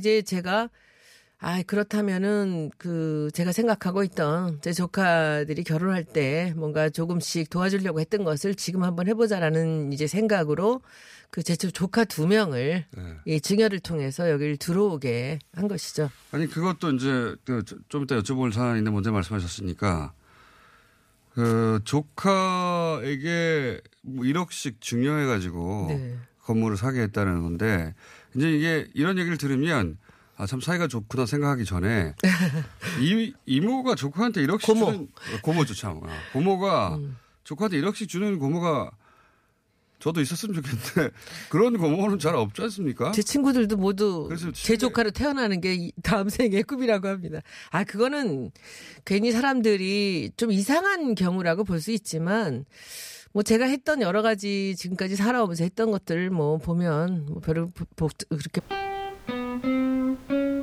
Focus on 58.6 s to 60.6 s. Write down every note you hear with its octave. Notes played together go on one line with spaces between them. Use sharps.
G4
B3
C4
C#4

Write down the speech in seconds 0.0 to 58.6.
이제 제가 아, 그렇다면은 그 제가 생각하고 있던 제 조카들이 결혼할 때 뭔가 조금씩 도와주려고 했던 것을 지금 한번 해보자라는 이제 생각으로 그 제 조카 두 명을 네. 이 증여를 통해서 여기를 들어오게 한 것이죠. 아니 그것도 이제 그 좀 이따 여쭤볼 사안인데 먼저 말씀하셨으니까 그 조카에게 뭐 1억씩 증여해가지고 네. 건물을 사게 했다는 건데 이제 이게 이런 얘기를 들으면 아 참 사이가 좋구나 생각하기 전에 이 이모가 조카한테 1억씩 고모. 주는 고모죠 참 아, 고모가 음. 조카한테 1억씩 주는 고모가 저도 있었으면 좋겠는데 그런 고모는 잘 없지 않습니까? 제 친구들도 모두 제 조카로 태어나는 게 이- 다음 생의 꿈이라고 합니다. 아, 그거는 괜히 사람들이 좀 이상한 경우라고 볼 수 있지만 뭐 제가 했던 여러 가지 지금까지 살아오면서 했던 것들을 뭐 보면 뭐 별로 보- 그렇게